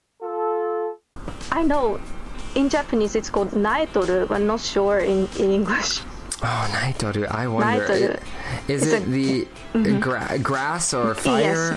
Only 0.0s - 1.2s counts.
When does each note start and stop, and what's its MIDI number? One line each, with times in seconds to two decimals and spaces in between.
0.21 0.88 65
0.21 0.88 69